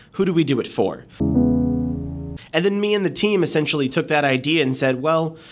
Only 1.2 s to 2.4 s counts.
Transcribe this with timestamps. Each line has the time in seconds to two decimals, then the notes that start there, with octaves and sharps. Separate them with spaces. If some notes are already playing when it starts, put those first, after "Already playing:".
Already playing: E2 C#3 E3 G#3
1.35 B3